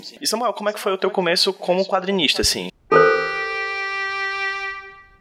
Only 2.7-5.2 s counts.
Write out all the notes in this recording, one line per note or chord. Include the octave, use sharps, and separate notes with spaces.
G4 A4 A#4 C5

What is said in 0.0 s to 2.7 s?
Sim, E Samuel, como é que foi o teu começo como quadrinista, assim?